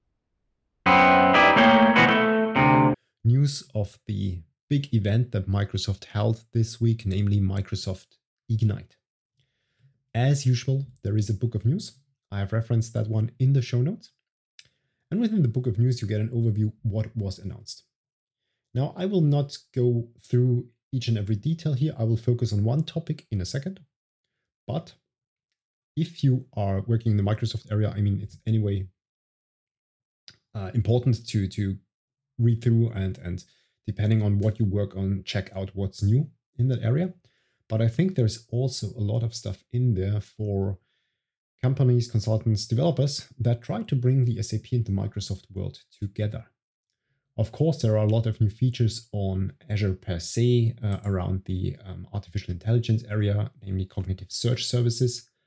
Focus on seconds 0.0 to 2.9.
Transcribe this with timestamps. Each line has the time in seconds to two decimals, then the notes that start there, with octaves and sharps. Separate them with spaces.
0.86 F#2 B3 C4
1.34 D#4 E4 G4 B4 D5
1.56 A3 A#3 C#5 G5
1.96 B2 E3 F3 G#3 F#4 B4
2.09 A3
2.56 D2 C3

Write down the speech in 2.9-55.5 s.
news of the big event that Microsoft held this week, namely Microsoft Ignite. As usual, there is a book of news. I have referenced that one in the show notes. And within the book of news, you get an overview what was announced. Now, I will not go through each and every detail here. I will focus on one topic in a second. But if you are working in the Microsoft area, I mean, it's anyway uh, important to to read through and and depending on what you work on, check out what's new in that area. But I think there's also a lot of stuff in there for companies, consultants, developers that try to bring the SAP and the Microsoft world together. Of course, there are a lot of new features on Azure per se uh, around the um, artificial intelligence area, namely cognitive search services.